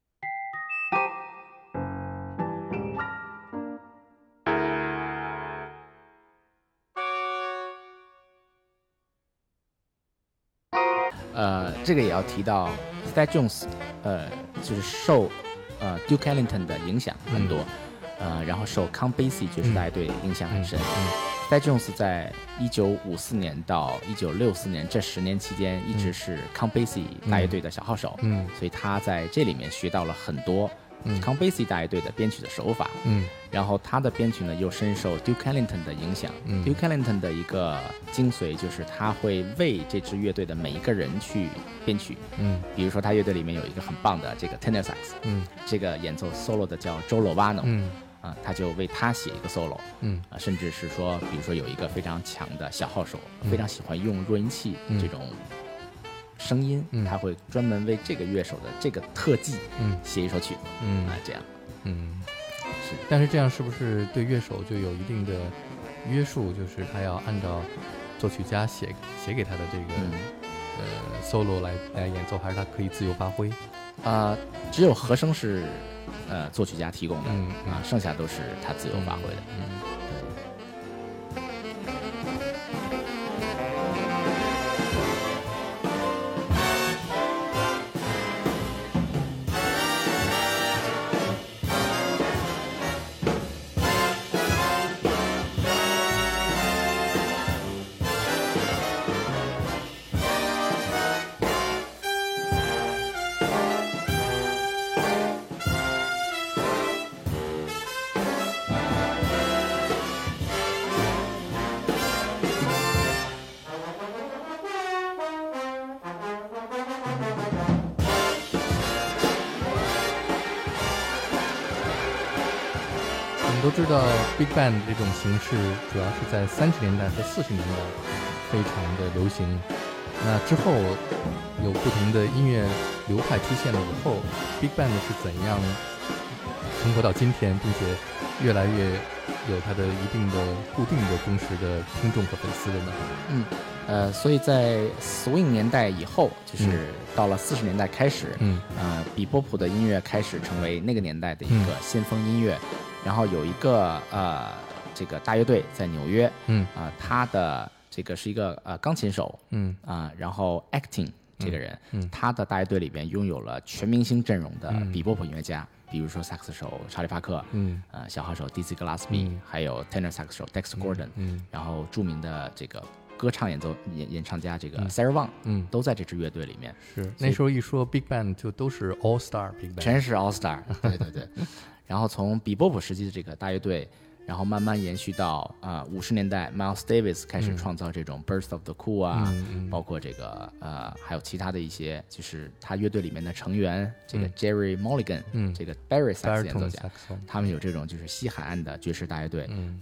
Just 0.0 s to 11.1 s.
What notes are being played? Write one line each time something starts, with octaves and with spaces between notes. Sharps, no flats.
G5 B6 C7
D#6 A#6
E7
G4 C5 A5 A#5 D6 D#7
F#1
G2 E3 A5
D#1 G#2 G3 D7 E7
A5 B5 D6 F6 A#6
A#3 D4
D2 E4 G#4 A#4 A#5
F#4 C#5 D6
F4 F#4 A#4 C5 D#6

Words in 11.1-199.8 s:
呃，这个也要提到 s t a t Jones，呃，就是受 呃 Duke Ellington 的影响很多，呃，然后受 Count Basie 爵士大乐队影响很深。戴 Jones 在 一九五四年到一九六四年这十年期间，一直是 Count Basie 大乐队的小号手，嗯，所以他在这里面学到了很多 康贝西大乐队的编曲的手法，嗯，然后他的编曲呢又深受 Duke Ellington 的影响。嗯，Duke Ellington 的一个 精髓就是他会为这支乐队的每一个人去编曲。嗯，比如说他乐队里面有一个很棒的这个 tenor sax，嗯，这个演奏 solo 的叫 Joe Lovano，嗯啊，他就为他写一个 solo，嗯啊，甚至是说，比如说有一个非常强的小号手，嗯非常喜欢用弱音器嗯这种 声音，嗯他会专门为这个乐手的这个特技嗯写一首曲子，嗯啊，这样嗯，是但是这样是不是对乐手就有一定的约束？就是他要按照作曲家写写给他的这个、嗯呃 solo 来来演奏，还是他可以自由发挥？啊、只有和声是呃作曲家提供的，嗯嗯啊，剩下都是他自由发挥的。道，Big Band 这种形式 主要是在三十年代和四十年代非常的流行。那之后有不同的音乐流派出现了以后，Big Band 是怎样 存活到今天，并且越来越有它的一定的固定的忠实的听众和粉丝的呢？嗯，呃，所以在 swing 年代以后，就是到了四十年代开始，嗯呃，比波普的音乐开始成为那个年代的一个嗯先锋音乐。然后有一个呃，这个大乐队在纽约，嗯。啊、他的这个是一个呃钢琴手，嗯。啊、然后 acting 这个人，嗯他的大乐队里边拥有了全明星阵容的嗯。比波普音乐家，比如说萨克斯手查理帕克，嗯。呃，小号手 Dizzy Gillespie，、嗯。还有 tenor 萨克斯手 Dexter Gordon，、嗯。然后著名的这个 歌唱演奏演演唱家这个 Sarah Vaughan，、嗯，都在这支乐队里面，是那时候一说 Big Band 就都是 All Star Big Band，全是 All Star，对对对。然后从比波普时期的这个大乐队，然后慢慢延续到啊五十年代，Miles Davis 开始创造这种 Burst of the Cool 啊，包括这个呃还有其他的一些，就是他乐队里面的成员，这个嗯。Jerry Mulligan，、嗯。这个 Barry 萨克斯演奏家。他们有这种就是西海岸的爵士大乐队，嗯。